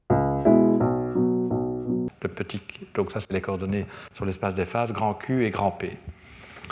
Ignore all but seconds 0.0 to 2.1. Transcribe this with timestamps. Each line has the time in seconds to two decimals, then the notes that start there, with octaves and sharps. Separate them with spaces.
0.10 C#2
0.45 B2 G#3 E4
0.80 B1
1.15 B2 F#3
1.50 B1
1.85 B2 F#3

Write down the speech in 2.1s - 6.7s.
Le petit, donc ça, c'est les coordonnées sur l'espace des phases, grand Q et grand P.